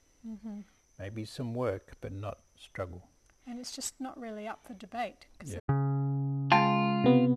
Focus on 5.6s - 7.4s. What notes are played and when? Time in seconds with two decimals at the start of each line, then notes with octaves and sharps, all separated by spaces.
5.69 C#3
6.52 G#3 F4 G5 A5
7.04 C3 B3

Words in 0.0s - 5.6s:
hmm Maybe some work, but not struggle. And it's just not really up for debate because Yeah.